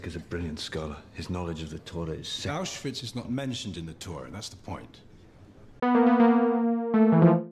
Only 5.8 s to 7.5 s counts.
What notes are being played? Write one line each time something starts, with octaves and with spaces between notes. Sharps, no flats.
B3
A#3
B3
A#3
A3
E3
F3